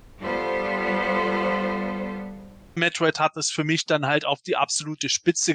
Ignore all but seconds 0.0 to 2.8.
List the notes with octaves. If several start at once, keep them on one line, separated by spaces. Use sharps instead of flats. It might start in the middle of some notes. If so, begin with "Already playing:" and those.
G3 B3 F4 A4 C5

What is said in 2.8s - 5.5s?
Metroid hat es für mich dann halt auf die absolute Spitze